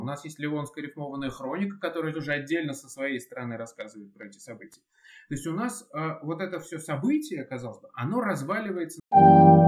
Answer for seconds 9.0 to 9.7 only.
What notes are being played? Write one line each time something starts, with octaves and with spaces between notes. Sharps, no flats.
F#2 E3 G3 A#3 G5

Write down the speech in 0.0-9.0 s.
нас есть Ливонская рифмованная хроника, которая тоже отдельно со своей стороны рассказывает про эти события. То есть у нас э, вот это все событие, казалось бы, оно разваливается